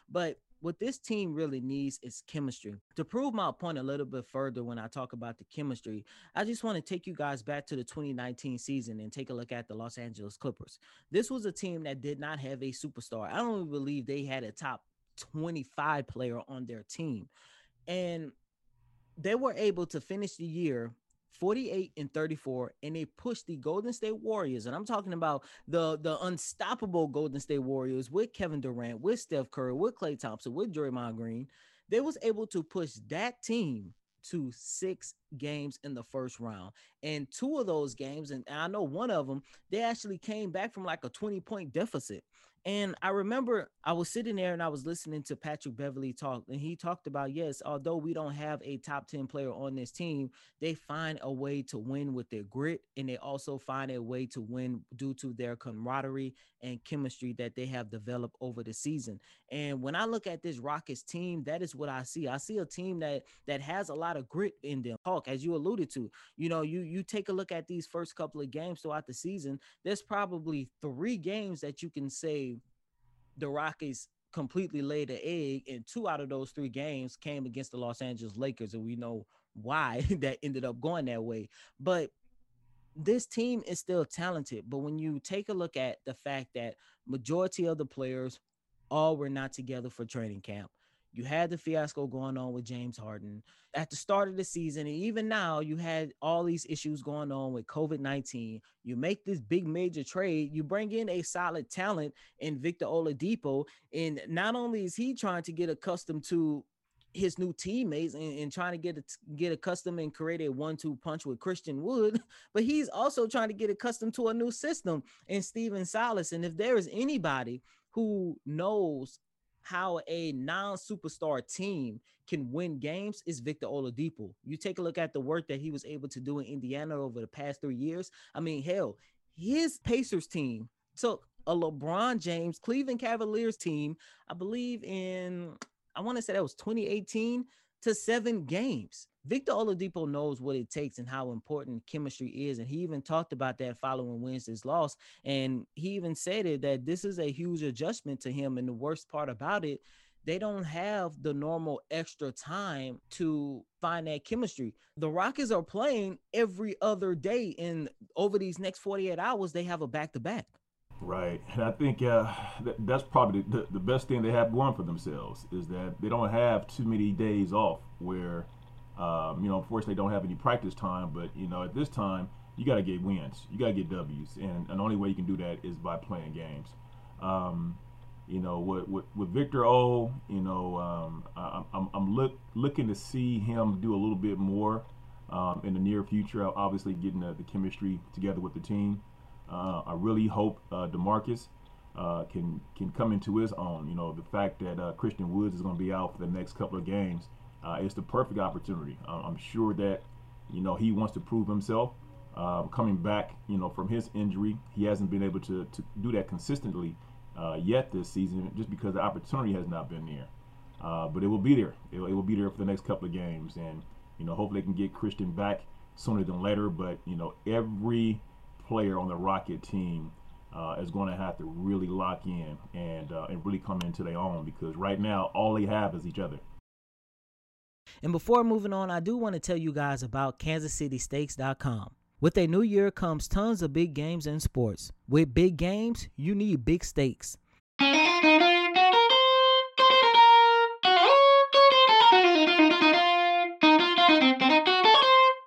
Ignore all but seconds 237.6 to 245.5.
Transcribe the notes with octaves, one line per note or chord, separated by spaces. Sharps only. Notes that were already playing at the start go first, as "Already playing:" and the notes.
C#4
D#4
F4
D#4
F4
F#4
A#4
C5
C5
C5
A#4
A#4
F#4
F4
C#5
C#5
C5
A4
A#4
F#4
F4
D#4
F4
D#4
F4
D#4
F4
D#4
F4
F4
D#4
C4
C4
D#4
F#4
A4
C#5
C5